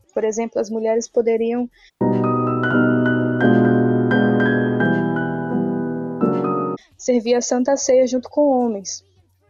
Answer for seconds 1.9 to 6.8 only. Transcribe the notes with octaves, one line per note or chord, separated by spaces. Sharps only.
B2 G3 B3 D#4 A#5
D#6
E6
F#6
B2 G3 B3 D#4 F6
F#6
B2 G#3 B3 D4 F4 G6
G6
B2 G#3 B3 D4 F4 G6
G6
G#6
E3 G3 B3 G6
F#6
E3 G3 B3
C#3 F#3 A#3 D4 E6
D#6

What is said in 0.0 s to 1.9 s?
Por exemplo, as mulheres poderiam